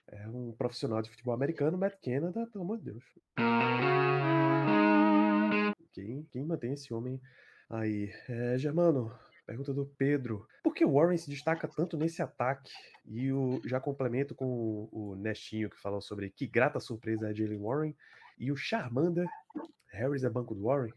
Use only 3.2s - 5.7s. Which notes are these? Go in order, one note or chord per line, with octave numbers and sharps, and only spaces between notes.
A#2 A#4
B2
C#3 F#4
E4
G#3 D#4
G#3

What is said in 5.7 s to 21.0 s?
Quem, quem mantém esse homem aí? É, Germano, Pergunta do Pedro. Por que o Warren se destaca tanto nesse ataque? E o, já complemento com o, Nestinho, que falou sobre que grata surpresa é Jalen Warren. E o Charmander. Harris é banco do Warren?